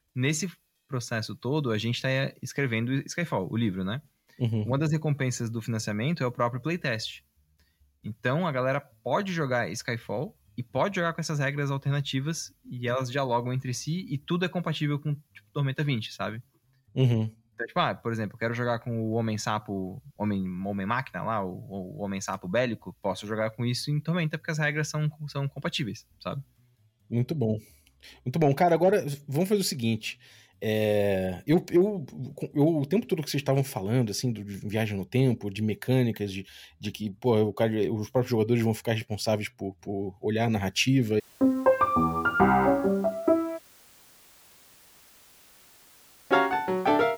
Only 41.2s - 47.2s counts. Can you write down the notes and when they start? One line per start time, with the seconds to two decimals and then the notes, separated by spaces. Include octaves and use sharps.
41.41 C4
41.66 C5
41.81 D6
41.96 E2
42.25 F6
42.40 C2
42.66 C#4
42.84 G3
43.04 E5
43.28 E4
46.31 C#4 F#4 G4 C#5 F5 A#5
46.51 F#5 A5
46.68 F#3
46.85 D4 A4 E5 G5
46.99 A#4 E5 F5